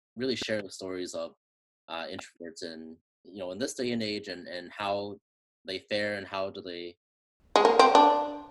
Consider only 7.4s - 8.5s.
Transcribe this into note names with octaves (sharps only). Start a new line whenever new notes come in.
G#3
A#3
C4
D4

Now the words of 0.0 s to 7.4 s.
really share the stories of uh, introverts and you know in this day and age and and how they fare and how do they